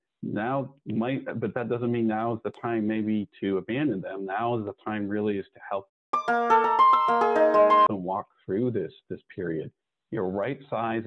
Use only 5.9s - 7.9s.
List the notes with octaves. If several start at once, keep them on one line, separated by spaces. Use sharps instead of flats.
D6
A#3
A4
A#5
C6
E6
A#3
G#4
D#4
G#3
C6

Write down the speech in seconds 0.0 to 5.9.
now might, but that doesn't mean now is the time maybe to abandon them. Now is the time really is to help